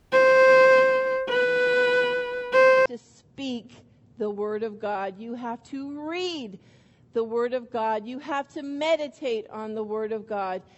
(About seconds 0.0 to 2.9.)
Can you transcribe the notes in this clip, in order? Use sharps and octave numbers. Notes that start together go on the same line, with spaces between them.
C5
B4
C5